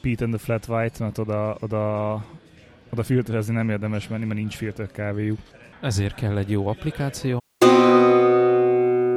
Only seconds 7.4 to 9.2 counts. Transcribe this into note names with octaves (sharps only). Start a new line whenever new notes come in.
B2 C4 B4 D#5